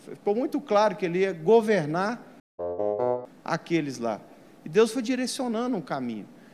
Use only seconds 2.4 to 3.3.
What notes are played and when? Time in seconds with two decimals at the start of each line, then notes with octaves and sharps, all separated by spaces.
2.59 F2
2.78 G#2
2.99 B2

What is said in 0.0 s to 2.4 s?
Ficou muito claro que ele ia governar